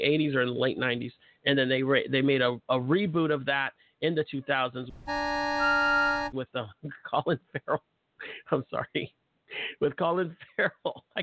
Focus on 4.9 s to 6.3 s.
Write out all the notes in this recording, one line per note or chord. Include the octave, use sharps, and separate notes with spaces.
D4 G#5 A#5
F6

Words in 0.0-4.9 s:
80s or in the late 90s, and then they re- they made a, a reboot of that in the 2000s